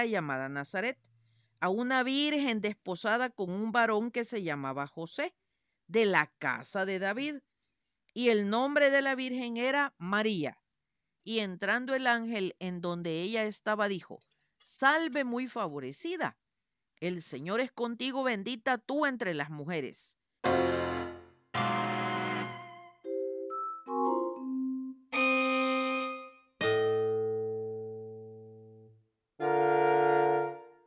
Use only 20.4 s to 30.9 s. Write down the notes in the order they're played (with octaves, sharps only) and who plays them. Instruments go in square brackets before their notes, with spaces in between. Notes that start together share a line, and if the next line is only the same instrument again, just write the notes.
[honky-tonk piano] F1 F2 F4 F#4 C5 C#6
[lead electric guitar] G#2 F#3 [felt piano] B2 G#3 [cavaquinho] F4 D6 [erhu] C6
[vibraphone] E4 G4 C5
E6
C4 F#4 A#4 G#5 C6 C#6
D4 E4 F4 C5 A#5 C6
C4
[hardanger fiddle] C4 D#6
[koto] A2 D#5
[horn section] D3 F4 A#4